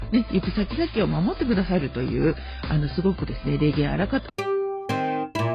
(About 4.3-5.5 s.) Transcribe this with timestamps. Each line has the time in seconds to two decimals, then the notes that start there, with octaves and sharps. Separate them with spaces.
4.38 G4
4.89 D#3 C4
5.35 A#2 E4